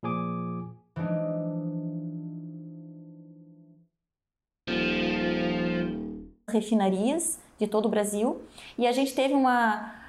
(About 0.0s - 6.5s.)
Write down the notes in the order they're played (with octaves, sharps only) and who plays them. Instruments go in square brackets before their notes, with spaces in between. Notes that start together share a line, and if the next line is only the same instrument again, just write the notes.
[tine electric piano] A#2 F3 G#4 G#5 D6
[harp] E3 F3 G#3 D4 D#4
[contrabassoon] D#1 [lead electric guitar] F3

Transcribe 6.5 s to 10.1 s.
refinarias de todo o Brasil. E a gente teve uma.